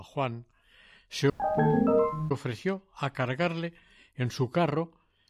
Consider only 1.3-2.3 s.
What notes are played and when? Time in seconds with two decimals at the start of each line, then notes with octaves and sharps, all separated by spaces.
1.40 D#5 G5 G#5
1.57 D#3 A#3 A4 G5 G#6
1.73 F#2 G3 G#3 A#3 C4
1.87 A#4 D#5 E6
1.99 C6
2.12 D#3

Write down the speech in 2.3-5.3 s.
ofreció a cargarle en su carro